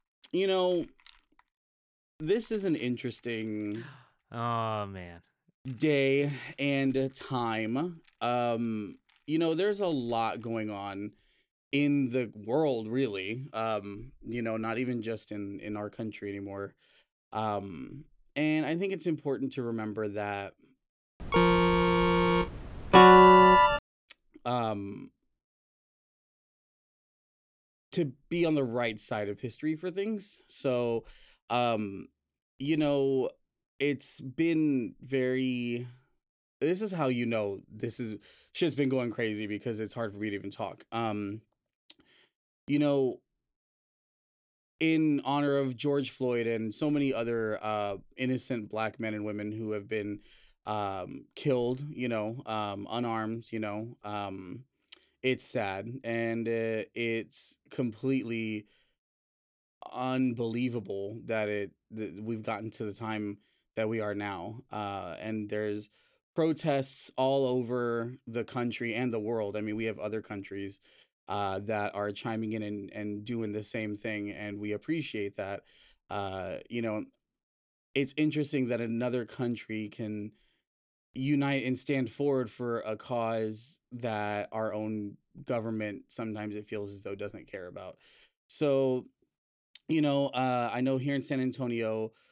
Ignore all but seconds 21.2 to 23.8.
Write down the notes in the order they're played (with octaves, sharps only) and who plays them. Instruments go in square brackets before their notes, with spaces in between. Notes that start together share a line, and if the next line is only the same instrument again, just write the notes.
[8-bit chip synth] F3 A#4 C#6
[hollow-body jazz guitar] F#3 F#4 [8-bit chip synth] D5 A5 F6 [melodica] B5